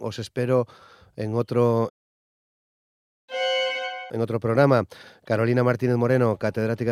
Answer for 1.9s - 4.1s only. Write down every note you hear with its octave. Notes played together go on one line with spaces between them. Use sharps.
C5 F#5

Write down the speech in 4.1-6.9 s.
en otro programa. Carolina Martínez Moreno, catedrática